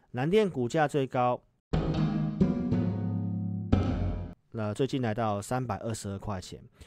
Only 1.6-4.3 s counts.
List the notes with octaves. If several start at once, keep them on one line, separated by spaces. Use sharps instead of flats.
D1 A1 D#3
D#3 G#3 A#3
F#3 G3 A#3 B3
G#2 F3 F#3 B3
A1 F#2 C4
F#1 F2 C#3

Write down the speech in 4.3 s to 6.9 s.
呃，最近来到三百二十二块钱。